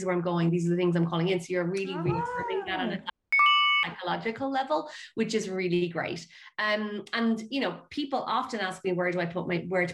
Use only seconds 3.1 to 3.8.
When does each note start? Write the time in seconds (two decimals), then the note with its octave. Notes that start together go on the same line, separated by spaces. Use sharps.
3.32 C#7
3.39 D6
3.46 F#7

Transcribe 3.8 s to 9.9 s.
psychological level, which is really great. Um, and you know, people often ask me where do I put my where to